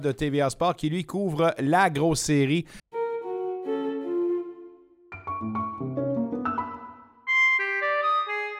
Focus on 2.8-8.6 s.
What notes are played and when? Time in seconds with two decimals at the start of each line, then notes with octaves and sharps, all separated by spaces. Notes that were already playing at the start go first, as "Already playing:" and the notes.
2.93 A#4
3.24 F#4
3.64 C#4 A4
4.03 F4
5.12 D7
5.27 C#6
5.41 A2
5.55 C#6
5.80 C3
5.97 C#4
6.16 A#3
6.32 B3
6.45 E6
6.58 B5
7.27 C6
7.59 G4
7.81 D5
8.02 D#6
8.28 G#4